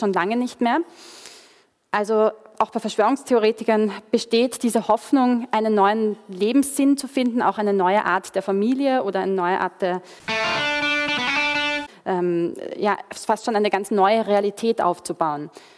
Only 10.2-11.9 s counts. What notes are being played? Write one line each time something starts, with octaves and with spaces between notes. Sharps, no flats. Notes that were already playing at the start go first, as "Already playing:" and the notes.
A3
F4
D4
D4
D4
B3
C#4
D4
D4